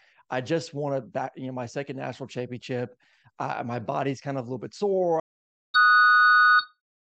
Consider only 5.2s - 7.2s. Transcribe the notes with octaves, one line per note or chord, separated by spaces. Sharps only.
D#6 F#6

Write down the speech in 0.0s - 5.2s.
I just want to back, you know, my second national championship. My body's kind of a little bit sore.